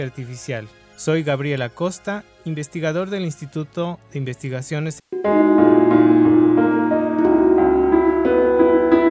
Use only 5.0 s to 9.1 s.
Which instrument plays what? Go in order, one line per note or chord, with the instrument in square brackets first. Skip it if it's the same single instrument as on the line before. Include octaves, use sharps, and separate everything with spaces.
[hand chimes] F#4
[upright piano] G#3 [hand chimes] G#4
[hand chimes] D#4
E4
F#4
[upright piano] A#2
[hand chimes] E4
[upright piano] A#2 [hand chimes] D#4
[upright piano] A#2
A#3
D#4
[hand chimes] E4
[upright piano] C#2 [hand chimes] F#4
[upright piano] C#2
E4
B3
E4
E4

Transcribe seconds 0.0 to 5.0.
artificial. Soy Gabriel Acosta, investigador del Instituto de Investigaciones